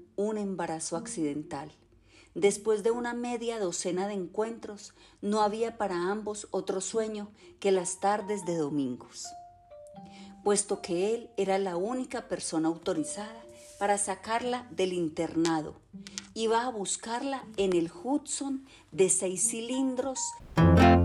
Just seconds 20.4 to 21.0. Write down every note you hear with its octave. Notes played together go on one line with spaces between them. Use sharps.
F2 E3
A3 C4 F4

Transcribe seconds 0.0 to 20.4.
un embarazo accidental. Después de una media docena de encuentros, no había para ambos otro sueño que las tardes de domingos. Puesto que él era la única persona autorizada para sacarla del internado iba a buscarla en el Hudson de seis cilindros